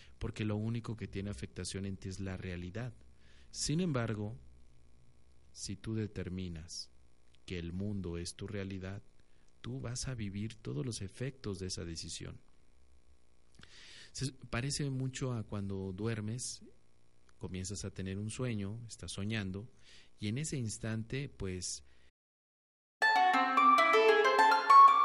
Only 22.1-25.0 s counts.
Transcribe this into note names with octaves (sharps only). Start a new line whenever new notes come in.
A5
F#4
C4
D6
E4
A4
G#4
C5
A5
F6
C#6
D6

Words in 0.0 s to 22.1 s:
porque lo único que tiene afectación en ti es la realidad. Sin embargo, si tú determinas que el mundo es tu realidad, tú vas a vivir todos los efectos de esa decisión. Parece mucho a cuando duermes, comienzas a tener un sueño, estás soñando, y en ese instante, pues,